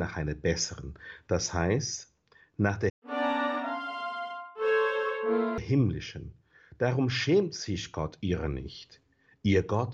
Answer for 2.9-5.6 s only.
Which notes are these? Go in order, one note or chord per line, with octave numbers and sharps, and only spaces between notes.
B3 C#4 D4 D5 A5 A#5
F5 C6
A4 C5 C#5
A3 A#3 E4 F4